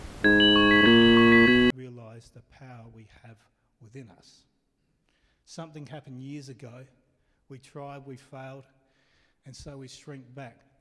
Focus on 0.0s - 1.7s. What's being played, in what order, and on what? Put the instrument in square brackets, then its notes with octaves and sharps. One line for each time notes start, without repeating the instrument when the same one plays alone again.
[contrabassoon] G#2 [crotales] G#6
[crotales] F#7
C#6
B6
[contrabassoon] G#2
[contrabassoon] A#2 [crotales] G#6
[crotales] F#7
C#6
B6
[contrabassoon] B2 [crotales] G#6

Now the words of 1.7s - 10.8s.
realise the power we have within us. Something happened years ago. We tried, we failed, and so we shrink back.